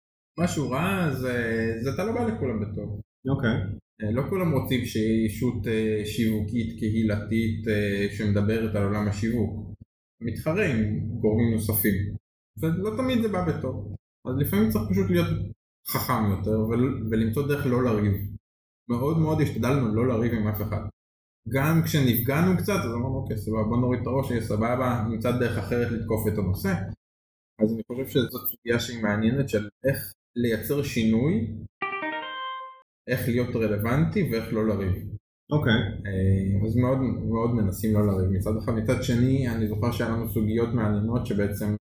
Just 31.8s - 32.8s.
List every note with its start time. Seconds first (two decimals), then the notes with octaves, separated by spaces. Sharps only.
31.82 G4
31.92 G4
32.02 D#4
32.12 A#4
32.22 C5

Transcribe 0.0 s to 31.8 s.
משהו רע זה, זה אתה לא בא לכולם בטוב. אוקיי. Okay. אה, לא כולם רוצים שיהיה ישות אה, שיווקית קהילתית אה, שמדברת על עולם השיווק. מתחרה עם גורמים נוספים. ולא תמיד זה בא בטוב. אז לפעמים צריך פשוט להיות חכם יותר ולמצוא דרך לא לריב. מאוד מאוד השתדלנו לא לריב עם אף אחד. גם כשנפגענו קצת אז אמרנו אוקיי סבבה בוא נוריד את הראש יהיה סבבה נמצא דרך אחרת לתקוף את הנושא. אז אני חושב שזאת סוגיה שהיא מעניינת של איך לייצר שינוי